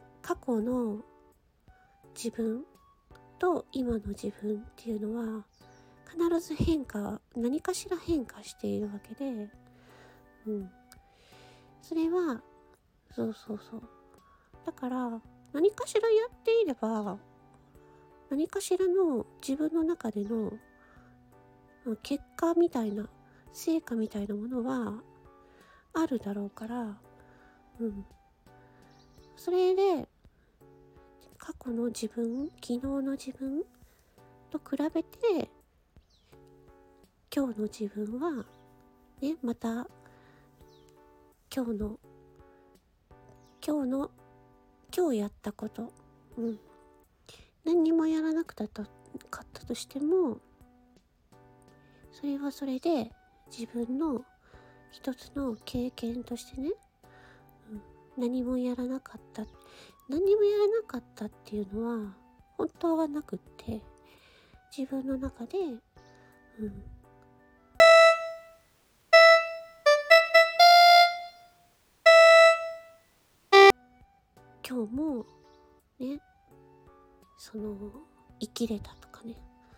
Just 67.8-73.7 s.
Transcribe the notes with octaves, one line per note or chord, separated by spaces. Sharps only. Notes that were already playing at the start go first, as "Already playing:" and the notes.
Already playing: E5
E5
D5
E5
E5
F5
E5
G4